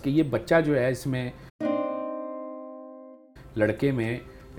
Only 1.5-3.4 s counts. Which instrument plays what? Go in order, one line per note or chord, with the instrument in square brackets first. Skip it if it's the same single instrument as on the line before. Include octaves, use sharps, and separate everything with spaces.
[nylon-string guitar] C4 D4 D#4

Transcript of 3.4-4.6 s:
لڑکے میں